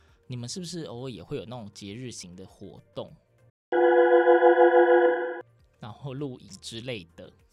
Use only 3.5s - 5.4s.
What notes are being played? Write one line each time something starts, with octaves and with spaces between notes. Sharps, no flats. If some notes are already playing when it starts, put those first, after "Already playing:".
F4 B4 F#5 G#5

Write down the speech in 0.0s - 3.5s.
你们是不是偶尔也会有那种节日型的活动，